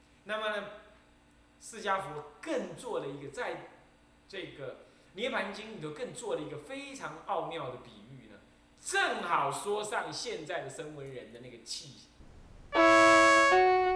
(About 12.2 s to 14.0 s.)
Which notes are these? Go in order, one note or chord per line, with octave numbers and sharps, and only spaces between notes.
E4 C#5
F#4